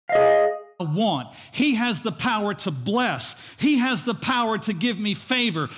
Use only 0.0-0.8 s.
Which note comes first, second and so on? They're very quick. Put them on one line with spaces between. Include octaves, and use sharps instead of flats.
F5 D#5 G#4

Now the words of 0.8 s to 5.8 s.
want. He has the power to bless. He has the power to give me favor.